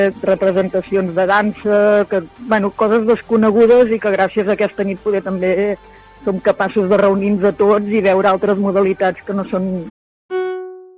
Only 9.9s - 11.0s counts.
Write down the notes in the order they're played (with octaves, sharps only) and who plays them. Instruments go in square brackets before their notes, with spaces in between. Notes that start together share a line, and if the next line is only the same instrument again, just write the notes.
[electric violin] F#4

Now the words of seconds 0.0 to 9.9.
representacions de dansa, que, bueno, coses desconegudes i que gràcies a aquesta nit poder també som capaços de reunir-nos a tots i veure altres modalitats que no són